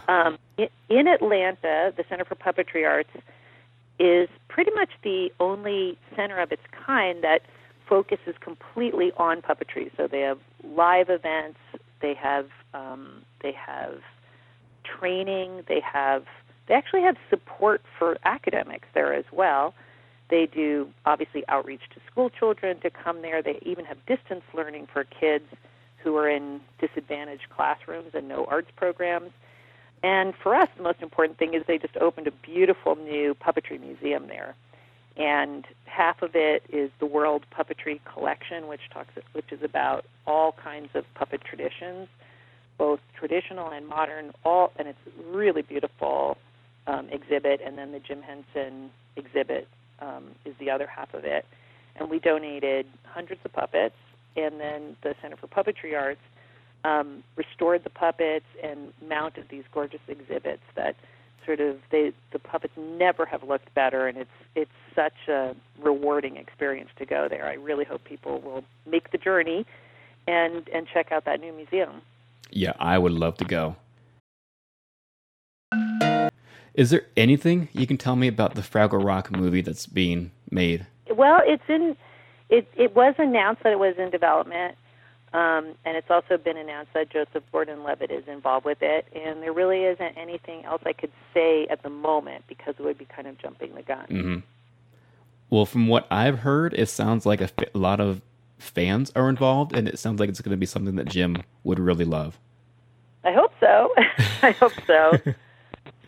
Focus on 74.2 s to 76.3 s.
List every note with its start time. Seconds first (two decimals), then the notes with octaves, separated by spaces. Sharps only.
75.72 A3
76.01 D#3 B4 F5 A#5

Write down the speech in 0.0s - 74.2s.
Um, in Atlanta, the Center for Puppetry Arts is pretty much the only center of its kind that focuses completely on puppetry. So they have live events, they have um, they have training, they have they actually have support for academics there as well. They do obviously outreach to school children to come there. They even have distance learning for kids who are in disadvantaged classrooms and no arts programs. And for us, the most important thing is they just opened a beautiful new puppetry museum there. And half of it is the World Puppetry Collection, which talks, which is about all kinds of puppet traditions, both traditional and modern. All, and it's really beautiful um, exhibit. And then the Jim Henson exhibit um, is the other half of it. And we donated hundreds of puppets. And then the Center for Puppetry Arts um, restored the puppets and mounted these gorgeous exhibits that sort of they the puppets never have looked better and it's it's such a rewarding experience to go there. I really hope people will make the journey and and check out that new museum. Yeah, I would love to go.